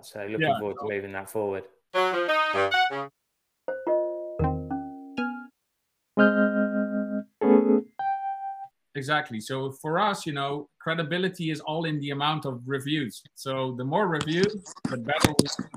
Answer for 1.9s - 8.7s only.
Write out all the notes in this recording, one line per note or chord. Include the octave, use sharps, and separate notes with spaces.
F#3
F3
D#4
G2
F#5
C#3
C5
F4 A#4 D#5
E2 D#3 C4 A#4
C#4
B3 G#5 F6
G#3 C4 D#5 F6 G6
A3 B3 C#4 G#4 A4
G5